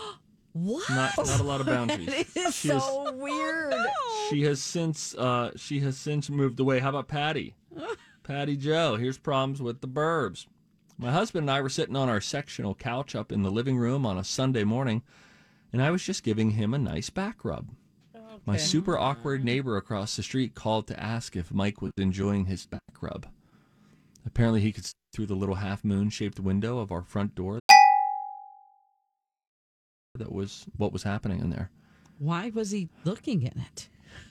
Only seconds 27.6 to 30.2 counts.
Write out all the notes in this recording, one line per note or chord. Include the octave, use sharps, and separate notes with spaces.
G5 G#5 B6